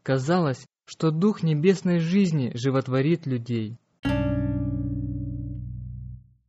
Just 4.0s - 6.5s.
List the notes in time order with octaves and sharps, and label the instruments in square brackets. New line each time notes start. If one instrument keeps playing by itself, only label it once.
[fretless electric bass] B1 G2 [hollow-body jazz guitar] C#4 D4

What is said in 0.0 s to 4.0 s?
Казалось, что Дух небесной жизни животворит людей.